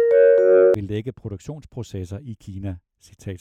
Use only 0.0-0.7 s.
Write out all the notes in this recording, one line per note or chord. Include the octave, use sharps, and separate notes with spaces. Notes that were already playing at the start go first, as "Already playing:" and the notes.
Already playing: A#4
C#5
F#4